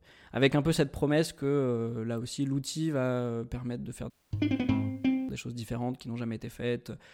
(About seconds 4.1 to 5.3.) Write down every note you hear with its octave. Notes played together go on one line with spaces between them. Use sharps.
G#2
D4
C4
B3
G#2 C4
C4